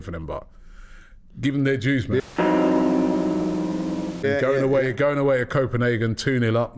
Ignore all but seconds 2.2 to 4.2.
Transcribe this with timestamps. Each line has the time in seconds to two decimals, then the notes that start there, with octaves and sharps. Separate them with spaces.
2.38 F2 E3 F#3 G3 C4 D#4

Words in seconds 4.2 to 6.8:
Yeah, going yeah, away, yeah. going away to Copenhagen, two 0 up.